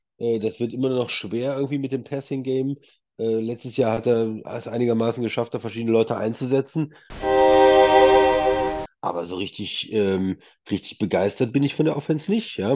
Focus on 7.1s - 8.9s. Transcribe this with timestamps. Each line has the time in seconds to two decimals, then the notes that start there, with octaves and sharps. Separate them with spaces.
7.24 D#4 G4 C5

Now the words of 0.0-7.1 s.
Äh, das wird immer noch schwer irgendwie mit dem Passing Game. Äh, letztes Jahr hat er es einigermaßen geschafft, da verschiedene Leute einzusetzen.